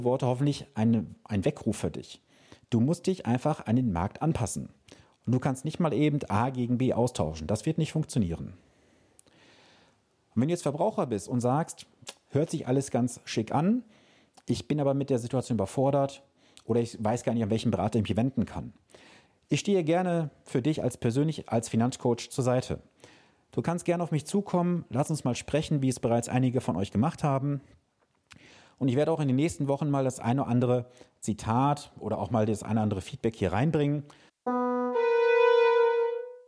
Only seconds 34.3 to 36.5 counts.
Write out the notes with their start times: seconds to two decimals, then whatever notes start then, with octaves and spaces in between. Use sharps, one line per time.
34.47 B3
34.95 A#4 B4